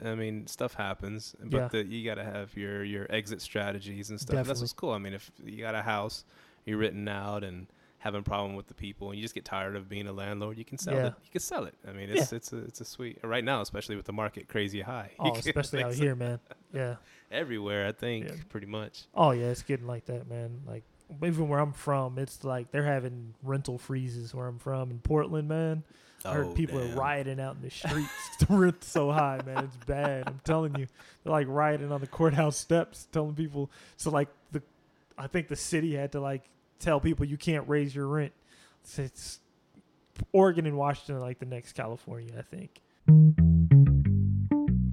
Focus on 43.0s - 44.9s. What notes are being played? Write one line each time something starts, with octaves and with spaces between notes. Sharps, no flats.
D#3
E2
C#3
C#2
G1
D4
B1